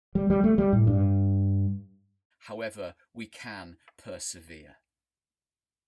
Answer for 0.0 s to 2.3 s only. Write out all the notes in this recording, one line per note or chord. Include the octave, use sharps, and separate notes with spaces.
G3
G3
A3
G3
A2
G2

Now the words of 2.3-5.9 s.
However, we can persevere.